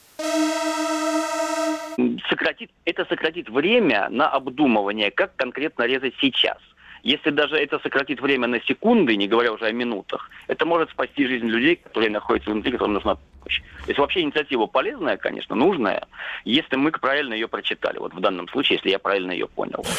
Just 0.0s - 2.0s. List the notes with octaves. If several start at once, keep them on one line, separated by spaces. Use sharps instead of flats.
D#4 E5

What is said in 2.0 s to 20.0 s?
сократит, это сократит время на обдумывание, как конкретно резать сейчас. Если даже это сократит время на секунды, не говоря уже о минутах, это может спасти жизнь людей, которые находятся внутри, которым нужна помощь. То есть вообще инициатива полезная, конечно, нужная, если мы правильно ее прочитали. Вот в данном случае, если я правильно ее понял.